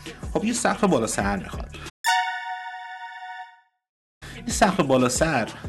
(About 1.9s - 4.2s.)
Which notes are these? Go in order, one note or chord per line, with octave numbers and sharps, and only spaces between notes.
F#5 A#5 A6